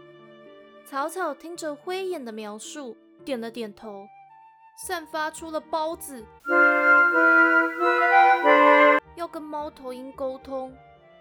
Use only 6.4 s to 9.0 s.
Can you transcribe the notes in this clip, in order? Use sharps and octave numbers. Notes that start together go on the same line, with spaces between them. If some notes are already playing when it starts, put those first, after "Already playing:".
D4 F4 C5 F6
F6
E4 B4 F6
F4 B4 E6
F5
G5
D4 A4 C5 B5
B5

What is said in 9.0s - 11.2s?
要跟猫头鹰沟通。